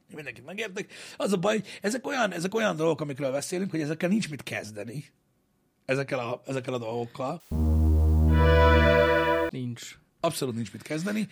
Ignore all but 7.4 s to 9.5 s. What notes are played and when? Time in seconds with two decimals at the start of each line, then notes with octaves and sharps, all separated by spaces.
7.51 D#2
8.30 E4 B4 D5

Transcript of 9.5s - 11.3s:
Nincs. Abszolút nincs mit kezdeni.